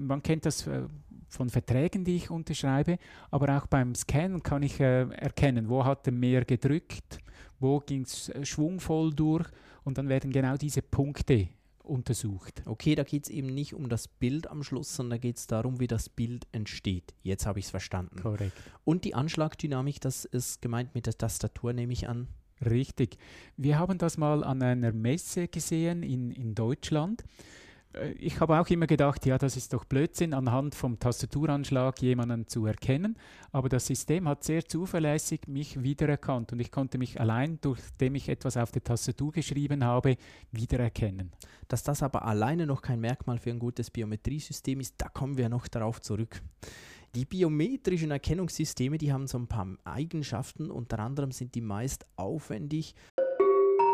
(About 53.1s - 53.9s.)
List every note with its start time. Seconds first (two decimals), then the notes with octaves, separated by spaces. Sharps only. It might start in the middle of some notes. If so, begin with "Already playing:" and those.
53.18 C5
53.40 G4
53.79 A#5